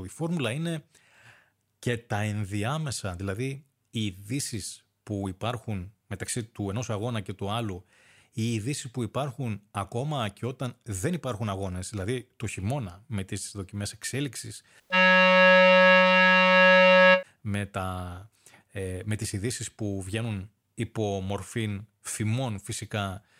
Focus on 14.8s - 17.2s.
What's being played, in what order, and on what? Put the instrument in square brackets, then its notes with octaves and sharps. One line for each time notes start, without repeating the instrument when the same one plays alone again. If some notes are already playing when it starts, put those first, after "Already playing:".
[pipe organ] F#3 C#5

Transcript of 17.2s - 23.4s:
με, τα, ε, με τις ειδήσεις που βγαίνουν υπό μορφή φημών φυσικά